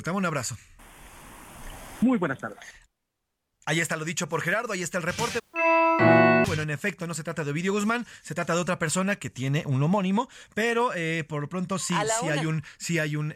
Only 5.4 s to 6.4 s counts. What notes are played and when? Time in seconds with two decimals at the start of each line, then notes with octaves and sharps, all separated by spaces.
5.56 E4 C7 E7
5.99 A#2 E3 F#4 B6